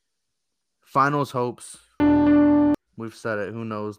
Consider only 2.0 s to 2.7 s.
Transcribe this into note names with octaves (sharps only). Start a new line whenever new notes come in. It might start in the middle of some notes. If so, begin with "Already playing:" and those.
Already playing: E2 B2 D4
D4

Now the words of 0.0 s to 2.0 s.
finals hopes.